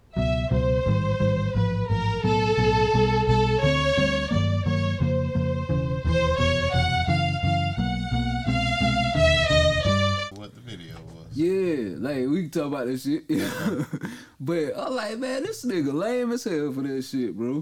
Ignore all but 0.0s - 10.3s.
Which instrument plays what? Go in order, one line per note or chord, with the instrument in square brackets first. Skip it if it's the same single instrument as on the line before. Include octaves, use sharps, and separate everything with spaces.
[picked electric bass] C#2 B2 F#3 [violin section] E5
[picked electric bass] C#2 B2 F#3 [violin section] C5
[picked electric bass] A1 G#2 D#3 G3
A1 G#2 D#3 G3
[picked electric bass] A1 G#2 F3 [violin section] B4
[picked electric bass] A1 G#2 F3 [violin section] A#4
[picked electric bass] B1 A2 F#3 B3 [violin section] A4
[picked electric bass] B1 A2 F#3 B3
B1 B2 G3
[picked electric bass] B1 B2 G3 [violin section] A4
[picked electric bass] D2 D3 G3 C4 [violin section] C#5
[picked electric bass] D2 D3 G3 C4
[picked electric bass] G2 D#3 F#3 A#3 [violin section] D5
[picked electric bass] G2 D#3 F#3 A#3 [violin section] C#5
[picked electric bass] F2 C#3 F3 A#3 [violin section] C5
[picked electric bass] F2 C#3 F3 A#3
E1 D#2 C#3 E3
[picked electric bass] E1 D#2 C#3 E3 [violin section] C5
[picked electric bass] F1 E2 B2 [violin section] C#5
[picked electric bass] F1 E2 B2 [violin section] F#5
[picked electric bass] F#2 C#3 E3 [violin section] F5
[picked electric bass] F#2 C#3 E3 [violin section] F5
[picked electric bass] B1 B2 F#3 A#3 [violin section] F#5
[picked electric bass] B1 B2 F#3 A#3
[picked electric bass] C2 B2 G#3 C4 [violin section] F5
[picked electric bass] C2 B2 G#3 C4
[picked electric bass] E1 D#2 D3 [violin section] E5
[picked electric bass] E1 D#2 D3 [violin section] D#5
[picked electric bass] G2 E3 G3 [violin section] D5